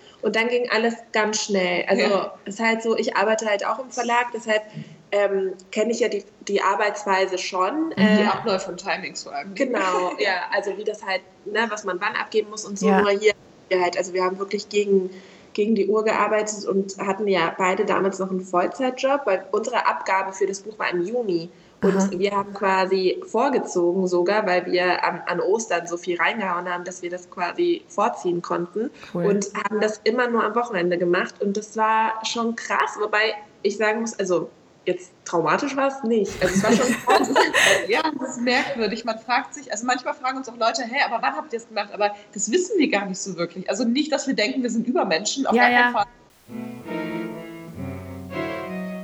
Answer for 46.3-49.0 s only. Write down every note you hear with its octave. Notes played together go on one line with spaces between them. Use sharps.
B2 A3
E3 F3 A3 D#4 A#4
E3
F#2 C3
D3 E4 F#4 C5 C#5 F5
F#3 D#5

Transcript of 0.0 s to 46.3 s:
und dann ging alles ganz schnell. Also ja. es ist halt so, ich arbeite halt auch im Verlag, deshalb ähm, kenne ich ja die, die Arbeitsweise schon. die äh, Abläufe und Timings vor allem. Genau, ja, also wie das halt, ne, was man wann abgeben muss und so. Ja. Nur hier halt, also wir haben wirklich gegen, gegen die Uhr gearbeitet und hatten ja beide damals noch einen Vollzeitjob, weil unsere Abgabe für das Buch war im Juni. Und Aha. wir haben quasi vorgezogen sogar, weil wir an, an, Ostern so viel reingehauen haben, dass wir das quasi vorziehen konnten. Cool. Und haben das immer nur am Wochenende gemacht. Und das war schon krass, wobei ich sagen muss, also jetzt traumatisch war es nicht. Also es war schon krass. ja, das ist merkwürdig. Man fragt sich, also manchmal fragen uns auch Leute, hey, aber wann habt ihr es gemacht? Aber das wissen wir gar nicht so wirklich. Also nicht, dass wir denken, wir sind Übermenschen, auf ja, gar keinen Fall.